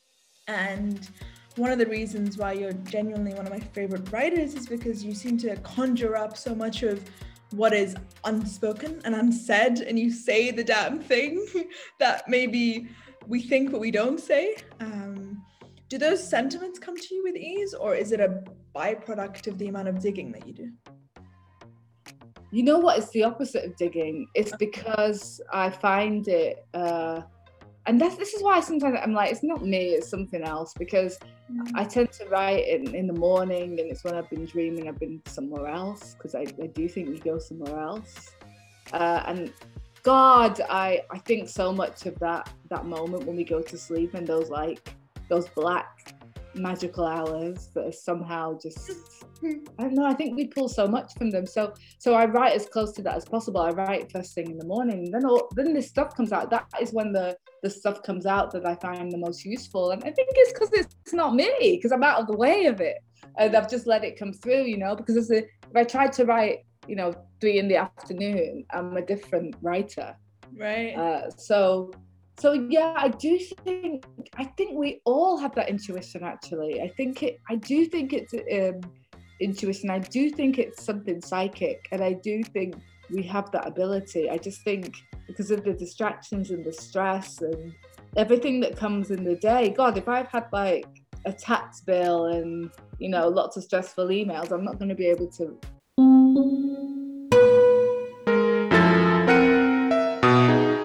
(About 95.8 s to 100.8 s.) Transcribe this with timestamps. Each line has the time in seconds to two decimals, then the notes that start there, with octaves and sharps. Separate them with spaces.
95.98 C4
96.36 C#4
97.32 B4
98.27 G#3 A#4
98.71 F#2 F3 E4 A4 A6
99.27 C4 A#4 F#5 F#6 C#7 D#7
99.91 E5
100.23 B2 D#6
100.48 D#4 G#4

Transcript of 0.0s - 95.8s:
And one of the reasons why you're genuinely one of my favorite writers is because you seem to conjure up so much of what is unspoken and unsaid, and you say the damn thing that maybe we think but we don't say. Um, do those sentiments come to you with ease, or is it a byproduct of the amount of digging that you do? You know what? It's the opposite of digging. It's because I find it, uh, and that's, this is why sometimes I'm like, it's not me, it's something else. Because I tend to write in, in the morning, and it's when I've been dreaming, I've been somewhere else. Because I, I do think we go somewhere else. Uh, and God, I I think so much of that that moment when we go to sleep and those like those black magical hours that are somehow just I don't know. I think we pull so much from them. So so I write as close to that as possible. I write first thing in the morning. Then all then this stuff comes out. That is when the the stuff comes out that I find the most useful. And I think it's because it's not me because I'm out of the way of it and I've just let it come through. You know, because if I tried to write, you know, three in the afternoon, I'm a different writer. Right. Uh, so so yeah i do think i think we all have that intuition actually. I think it i do think it's um, intuition. I do think it's something psychic and i do think we have that ability. I just think because of the distractions and the stress and everything that comes in the day god if i've had like a tax bill and you know lots of stressful emails i'm not going to be able to